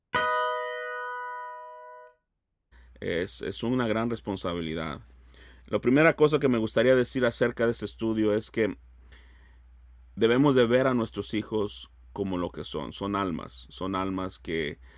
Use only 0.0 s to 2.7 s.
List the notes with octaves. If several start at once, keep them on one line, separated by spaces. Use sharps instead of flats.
B4 D#5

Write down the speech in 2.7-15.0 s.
es, es una gran responsabilidad. La primera cosa que me gustaría decir acerca de este estudio es que debemos de ver a nuestros hijos como lo que son, son almas, son almas que